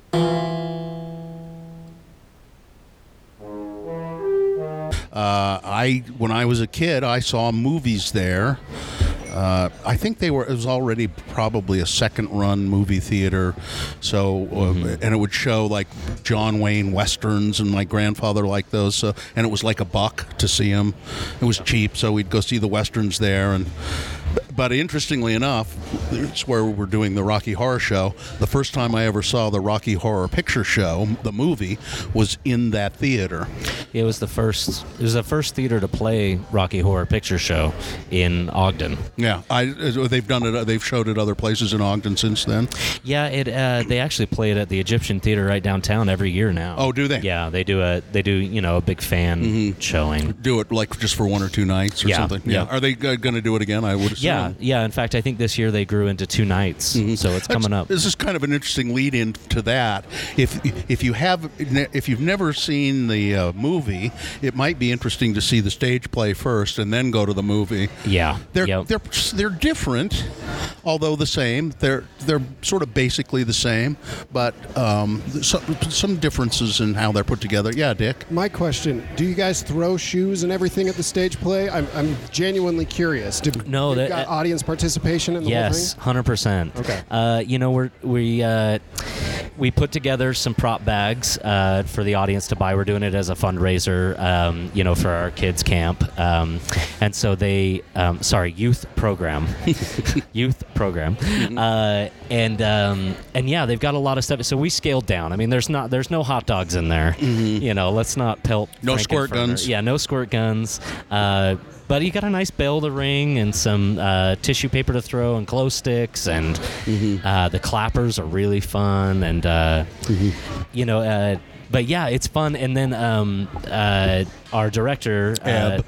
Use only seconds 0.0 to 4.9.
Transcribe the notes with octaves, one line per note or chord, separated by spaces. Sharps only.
E3 F4
G#2
E3
G4
D#3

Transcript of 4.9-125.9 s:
Uh, I when I was a kid, I saw movies there. Uh, I think they were. It was already probably a second-run movie theater, so uh, and it would show like John Wayne westerns, and my grandfather liked those. So, and it was like a buck to see them. It was cheap, so we'd go see the westerns there. And but interestingly enough, it's where we're doing the Rocky Horror Show. The first time I ever saw the Rocky Horror Picture Show, the movie, was in that theater. It was the first. It was the first theater to play Rocky Horror Picture Show in Ogden. Yeah, I, uh, they've done it. Uh, they've showed it other places in Ogden since then. Yeah, it. Uh, they actually play it at the Egyptian Theater right downtown every year now. Oh, do they? Yeah, they do a. They do you know a big fan mm-hmm. showing. Do it like just for one or two nights or Yeah, something. yeah. Are they uh, going to do it again? I would assume. Yeah, yeah. In fact, I think this year they grew into two nights, so it's That's- coming up. This is kind of an interesting lead in to that. If if you have if you've never seen the uh, movie, it might be interesting to see the stage play first and then go to the movie. Yeah, They're yep. they're they're different, although the same. They're they're sort of basically the same, but um, some some differences in how they're put together. Yeah, Dick. My question: Do you guys throw shoes and everything at the stage play? I'm, I'm genuinely curious. Do, No, you that- got audience participation in the Yes, whole hundred percent. Okay. Uh, you know, we're we uh, we put together some prop bags uh, for the audience to buy. We're doing it as a fundraiser, um, you know, for our kids camp, um, and so they, um, sorry, youth program, youth program, uh, and um, and yeah, they've got a lot of stuff. So we scaled down. I mean, there's not there's no hot dogs in there. You know, let's not pelt. No squirt Frankenfurter. guns. Yeah, no squirt guns. Uh, but you got a nice bell to ring and some uh, tissue paper to throw and glow sticks and uh, the clappers are really fun and uh, you know. Uh, but yeah, it's fun. And then um, uh, our director, uh, Ebb.